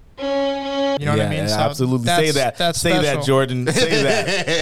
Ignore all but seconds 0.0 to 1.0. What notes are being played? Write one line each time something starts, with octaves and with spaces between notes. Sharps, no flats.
C#4
C#4